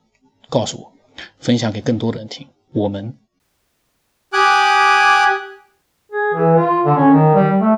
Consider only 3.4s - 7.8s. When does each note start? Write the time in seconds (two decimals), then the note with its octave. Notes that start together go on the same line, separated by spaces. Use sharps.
4.33 G4 G#5 D6 D#6 F#6
6.12 G#4
6.34 E3
6.56 F4
6.85 D3
6.97 C#4
7.10 D#3
7.35 G3
7.61 A3